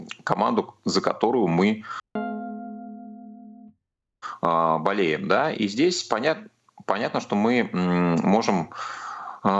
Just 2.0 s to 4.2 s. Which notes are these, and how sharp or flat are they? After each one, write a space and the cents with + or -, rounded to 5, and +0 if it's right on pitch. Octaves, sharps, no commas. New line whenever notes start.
G#3 +40 B3 +25 F5 +0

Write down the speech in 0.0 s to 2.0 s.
команду, за которую мы